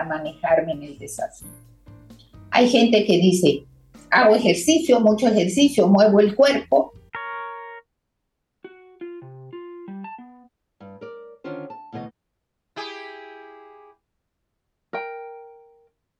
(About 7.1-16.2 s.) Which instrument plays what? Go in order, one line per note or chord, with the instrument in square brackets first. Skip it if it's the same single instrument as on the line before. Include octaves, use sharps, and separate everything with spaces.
[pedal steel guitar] A#4 C#5
[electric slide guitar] F#4
F4
C3
F4
G3
A5
B3
[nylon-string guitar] G2
A#4 D5
D3 D#3 C#4 D4 F4 C5
A5
D2 B2 E3 A#4 D#5
[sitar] E4 G4 G#4
[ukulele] A#4 G5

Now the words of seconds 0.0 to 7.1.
manejarme en el desafío. Hay gente que dice, hago ejercicio, mucho ejercicio, muevo el cuerpo